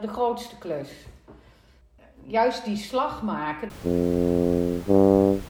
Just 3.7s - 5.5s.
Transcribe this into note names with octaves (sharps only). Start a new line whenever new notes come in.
F2
G2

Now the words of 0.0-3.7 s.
de grootste klus. Juist die slag maken,